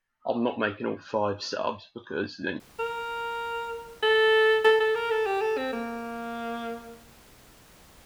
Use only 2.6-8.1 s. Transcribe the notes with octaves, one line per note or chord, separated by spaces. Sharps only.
A#4
A4
A4
A4
A#4
A4
G4
A4
C4
A#3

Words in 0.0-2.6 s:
I'm not making all five subs because then